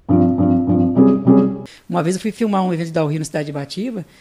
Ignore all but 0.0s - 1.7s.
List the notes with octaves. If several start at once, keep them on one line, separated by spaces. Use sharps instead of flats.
G2 F3 C4
G2 F3 C4
G2 F3 C4
C3 G3 C#4 G#4
C3 G3 C#4 G#4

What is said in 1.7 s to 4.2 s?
Uma vez eu fui filmar um evento da Rio na cidade de Bativa,